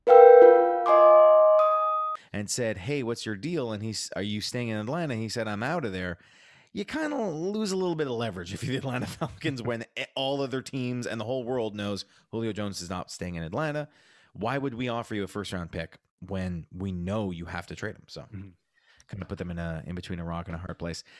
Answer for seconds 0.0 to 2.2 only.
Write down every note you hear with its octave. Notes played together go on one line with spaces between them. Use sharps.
A#4 B4 F5 G5 E6
F4 F5
D#5 G#5 C6 D6
D#6